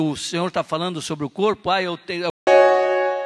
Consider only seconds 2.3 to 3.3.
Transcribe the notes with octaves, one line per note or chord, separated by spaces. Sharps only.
F#4 C#5 D#5 G#5